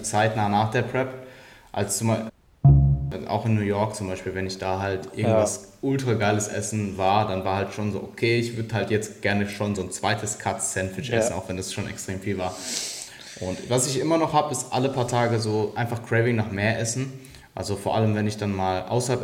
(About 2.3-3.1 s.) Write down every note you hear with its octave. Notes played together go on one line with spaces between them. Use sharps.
C#2 C#3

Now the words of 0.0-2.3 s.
zeitnah nach der Prep als zum,